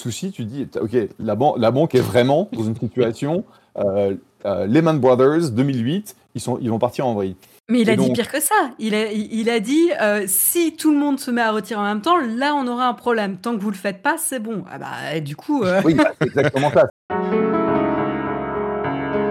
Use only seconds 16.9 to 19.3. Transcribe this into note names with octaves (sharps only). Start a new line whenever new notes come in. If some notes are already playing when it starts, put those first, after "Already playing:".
F#3 G#3 F#4
A3 A4
C#3
E4
C#2
D#4
C#2
C#2
G#3
C#2
G#3